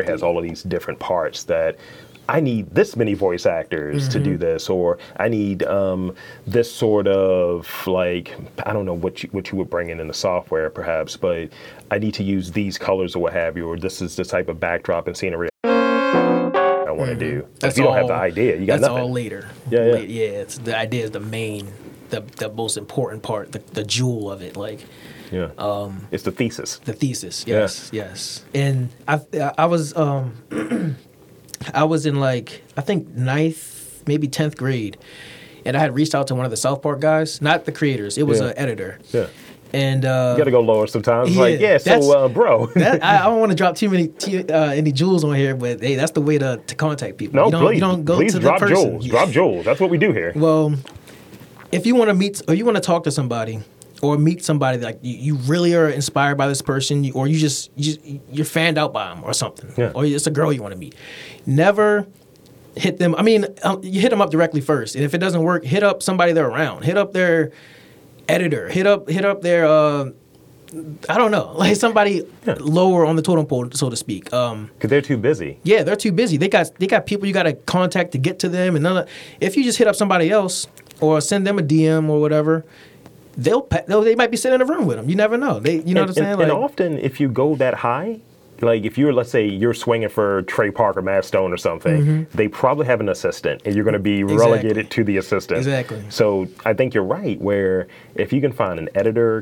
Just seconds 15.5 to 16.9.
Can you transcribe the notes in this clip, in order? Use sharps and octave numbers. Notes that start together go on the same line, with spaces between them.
A#3 C#4 C5
F3 B3 D4
G4 C#5 F#5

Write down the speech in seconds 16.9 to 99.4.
I want to do. But if you don't have the idea, you got that's nothing. all later. Yeah, yeah. Yeah. It's the idea is the main, the the most important part, the, the jewel of it. Like Yeah, um, it's the thesis. the thesis. Yeah. Yes, yes. And I I was um I was in like I think ninth, maybe tenth grade, and I had reached out to one of the South Park guys, not the creators. It was Yeah. an editor. Yeah, And uh, you got to go lower sometimes. like, yeah, yeah, so uh, bro. that, I, I don't want to drop too many t- uh, any jewels on here, but hey, that's the way to, to contact people. no, you don't, please, you don't go please to drop the person. jewels. Drop jewels. That's what we do here. Well, if you want to meet or you want to talk to somebody or meet somebody like you, you really are inspired by this person, or you just you just, you're fanned out by them or something, Yeah. or it's a girl you want to meet, never hit them. I mean, um, you hit them up directly first, and if it doesn't work, hit up somebody they're around. Hit up their editor. Hit up hit up their. Uh, I don't know, like somebody Yeah. lower on the totem pole, so to speak. Um, Because they're too busy. yeah, they're too busy. They got they got people you got to contact to get to them, and none of, if you just hit up somebody else or send them a DM or whatever, they'll, they might be sitting in a room with them. You never know. They you know and, what I'm saying? and- and often, if you go that high, like if you're, let's say, you're swinging for Trey Parker, Matt Stone, or something, they probably have an assistant, and you're going to be relegated to the assistant. Exactly. So I think you're right. Where if you can find an editor,